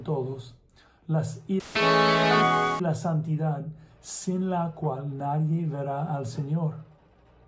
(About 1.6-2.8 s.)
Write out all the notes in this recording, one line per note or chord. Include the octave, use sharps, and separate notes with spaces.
E3 G#3 A3 C#4 G#4 C#5
B2 G#4 F#5 C#6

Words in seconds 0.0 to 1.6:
todos y